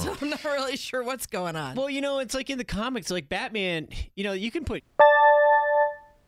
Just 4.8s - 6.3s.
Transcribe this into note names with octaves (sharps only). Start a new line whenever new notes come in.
D5 A5 A6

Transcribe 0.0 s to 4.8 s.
So I'm not really sure what's going on. Well, you know, it's like in the comics, like Batman, you know, you can put